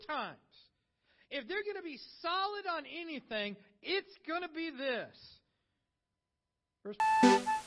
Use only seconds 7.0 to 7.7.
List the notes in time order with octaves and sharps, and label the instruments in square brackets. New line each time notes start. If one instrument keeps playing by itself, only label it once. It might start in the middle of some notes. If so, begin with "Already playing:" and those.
Already playing: [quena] A5
[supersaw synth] G3 B3
[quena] A5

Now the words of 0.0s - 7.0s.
times. If they're going to be solid on anything, it's going to be this. Verse